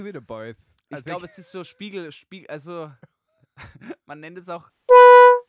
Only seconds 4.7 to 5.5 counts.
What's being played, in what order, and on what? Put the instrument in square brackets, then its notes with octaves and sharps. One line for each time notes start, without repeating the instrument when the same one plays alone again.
[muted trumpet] B4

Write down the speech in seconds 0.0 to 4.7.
bit of both. Ich glaube, es ist so Spiegel, Spiegel, also man nennt es auch